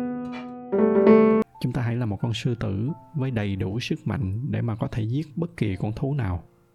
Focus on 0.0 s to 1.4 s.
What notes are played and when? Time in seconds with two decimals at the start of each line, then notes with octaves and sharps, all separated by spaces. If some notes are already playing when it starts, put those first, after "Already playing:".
Already playing: B3
0.72 G3
0.78 A3
0.95 G3
1.07 A3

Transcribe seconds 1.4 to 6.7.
chúng ta hãy là một con sư tử với đầy đủ sức mạnh để mà có thể giết bất kỳ con thú nào.